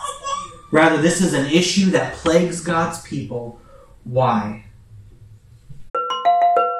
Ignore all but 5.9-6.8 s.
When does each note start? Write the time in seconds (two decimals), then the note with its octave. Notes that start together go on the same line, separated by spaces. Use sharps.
5.95 B4
6.10 C6
6.25 F5
6.42 F5
6.56 B4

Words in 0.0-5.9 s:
Rather, this is an issue that plagues God's people. Why?